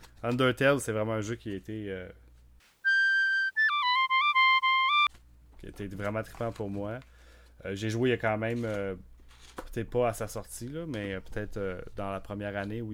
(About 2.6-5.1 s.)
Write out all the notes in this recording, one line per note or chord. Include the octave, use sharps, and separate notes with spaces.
G6
A6
D6
B5
C6
C6
D6
C6
C6
D6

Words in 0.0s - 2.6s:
Undertale, c'est vraiment un jeu qui a été, euh,